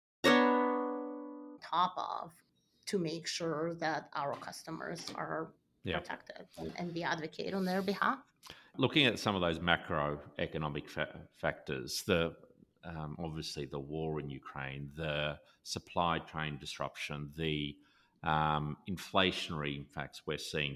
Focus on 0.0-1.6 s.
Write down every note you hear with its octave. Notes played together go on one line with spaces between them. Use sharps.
B3 D4 C#5 A#5